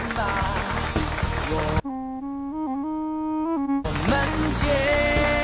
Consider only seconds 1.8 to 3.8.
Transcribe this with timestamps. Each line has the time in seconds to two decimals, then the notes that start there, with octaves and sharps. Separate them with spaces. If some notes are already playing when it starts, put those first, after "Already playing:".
1.85 C#4
1.89 C4
2.21 C#4
2.52 D#4
2.67 C4
2.75 C#4
2.84 D#4
3.46 E4
3.57 C#4
3.67 C#4